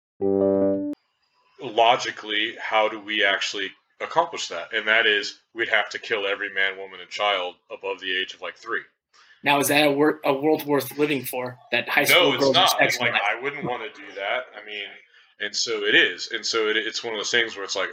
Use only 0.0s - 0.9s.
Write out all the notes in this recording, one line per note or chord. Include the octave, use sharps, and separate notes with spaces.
G2 G4
D5
D4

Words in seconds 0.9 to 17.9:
logically, how do we actually accomplish that? And that is, we'd have to kill every man, woman, and child above the age of like three. Now is that a, wor- a world worth living for? That high school No, it's girls not. It's sexualized? like I wouldn't want to do that. I mean, and so it is, and so it, it's one of those things where it's like,